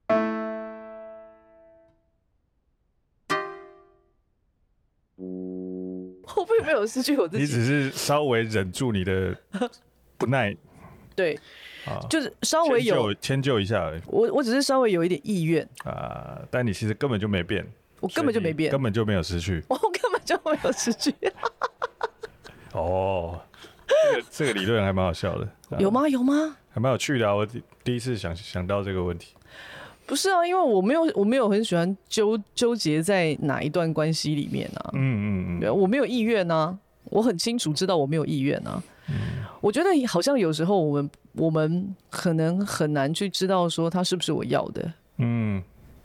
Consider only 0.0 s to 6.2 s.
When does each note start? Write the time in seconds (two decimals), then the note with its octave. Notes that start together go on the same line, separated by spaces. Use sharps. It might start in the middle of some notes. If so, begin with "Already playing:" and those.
0.09 A3 E4
3.30 F4 G4 D#5
5.20 F#2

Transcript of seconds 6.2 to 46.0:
我并没有失去我自己，你只是稍微忍住你的不耐。对。就是稍微有迁就一下而已，我我只是稍微有一点意愿啊，但你其实根本就没变，我根本就没变，根本就没有失去， 我根本就没有失去。哦，这个这个理论还蛮好笑的，有吗？有吗？还蛮有趣的啊！我第一次想想到这个问题，不是啊，因为我没有我没有很喜欢纠纠结在哪一段关系里面啊，嗯嗯嗯，对，我没有意愿啊，我很清楚知道我没有意愿啊。嗯，我觉得好像有时候我们我们可能很难去知道说他是不是我要的，嗯，